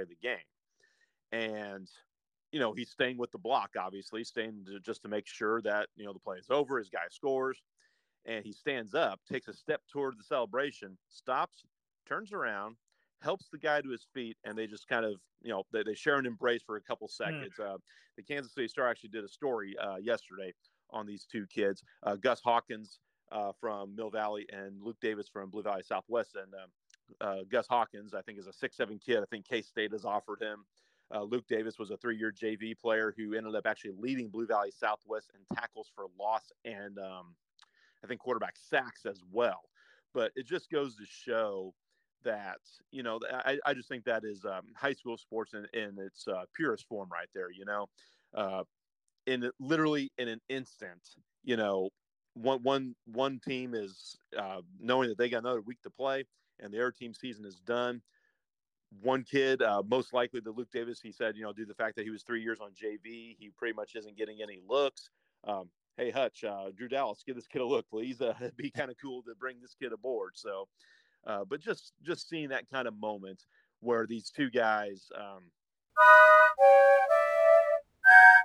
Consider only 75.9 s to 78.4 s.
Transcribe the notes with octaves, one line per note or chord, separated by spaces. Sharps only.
D#5 B5 D#6 F#6
C#5 G5
D5 E5
F#5 A#5 G6 G#6